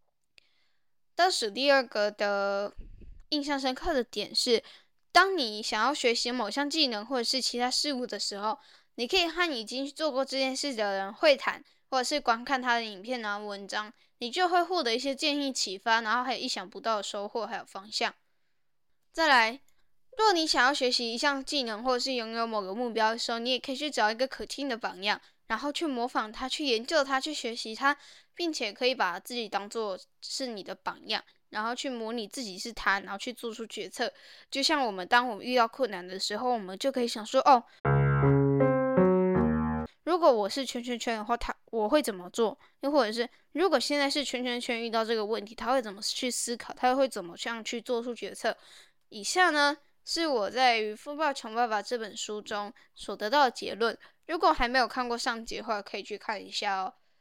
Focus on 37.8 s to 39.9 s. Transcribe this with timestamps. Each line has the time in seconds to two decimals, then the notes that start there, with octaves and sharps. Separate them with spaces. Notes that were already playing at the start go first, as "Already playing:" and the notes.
37.85 C#2
38.23 C#3
38.60 C4
38.97 F#3
39.35 D#2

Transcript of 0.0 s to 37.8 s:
倒数第二个的印象深刻的点是，当你想要学习某项技能或者是其他事物的时候。你可以和已经做过这件事的人会谈，或者是观看他的影片啊文章，你就会获得一些建议启发，然后还有意想不到的收获，还有方向。再来，若你想要学习一项技能，或者是拥有某个目标的时候，你也可以去找一个可听的榜样，然后去模仿他，去研究他，去学习他，并且可以把自己当做是你的榜样。然后去模拟自己是他，然后去做出决策。就像我们，当我们遇到困难的时候，我们就可以想说：哦，